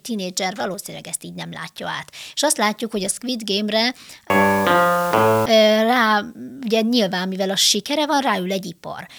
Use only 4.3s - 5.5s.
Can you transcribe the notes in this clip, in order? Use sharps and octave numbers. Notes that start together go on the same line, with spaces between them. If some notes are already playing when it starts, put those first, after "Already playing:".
Already playing: G2 C#5
F3
A2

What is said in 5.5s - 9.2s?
rá, ugye nyilván, mivel a sikere van, ráül egy ipar.